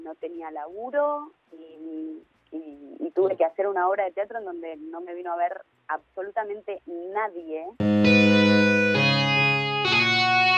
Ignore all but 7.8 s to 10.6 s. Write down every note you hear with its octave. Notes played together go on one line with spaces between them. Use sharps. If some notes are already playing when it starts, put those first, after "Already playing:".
Already playing: G#2
B4
C#3 G#4
A#2 F#4
G#4
F#4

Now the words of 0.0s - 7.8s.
no tenía laburo y, y- y tuve que hacer una obra de teatro en donde no me vino a ver absolutamente nadie,